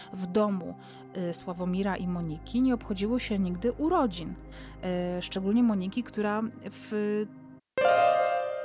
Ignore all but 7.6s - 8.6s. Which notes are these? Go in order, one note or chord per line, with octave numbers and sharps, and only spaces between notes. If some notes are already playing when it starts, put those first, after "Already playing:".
C5 D5 D#5 F5